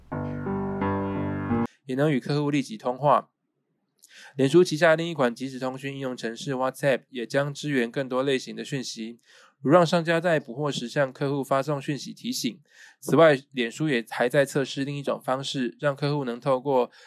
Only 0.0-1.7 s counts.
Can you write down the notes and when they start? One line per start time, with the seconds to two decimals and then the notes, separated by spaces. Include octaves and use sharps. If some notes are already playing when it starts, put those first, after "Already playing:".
0.12 G1
0.46 G3
0.81 G2
1.15 G1
1.50 A#2